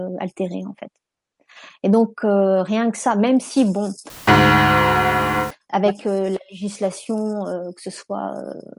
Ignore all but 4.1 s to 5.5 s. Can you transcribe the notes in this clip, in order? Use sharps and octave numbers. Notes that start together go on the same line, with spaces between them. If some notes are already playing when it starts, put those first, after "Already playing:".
D2 G#2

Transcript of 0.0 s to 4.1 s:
altérées en fait. Et donc euh, rien que ça, même si bon,